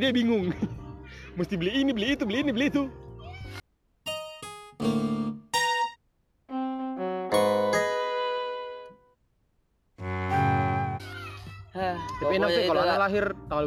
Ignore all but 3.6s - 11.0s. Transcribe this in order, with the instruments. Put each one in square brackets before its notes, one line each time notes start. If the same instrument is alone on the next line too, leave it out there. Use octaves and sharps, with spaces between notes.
[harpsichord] D#5 A#5
G#4
D2 A2 A#3
[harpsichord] B4 G5 [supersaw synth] A#5
[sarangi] C4
F#3
[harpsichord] G#2 C#6 [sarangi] B4
[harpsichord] G#4 D#5
[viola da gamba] F#2
[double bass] A2 C#3 [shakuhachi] G5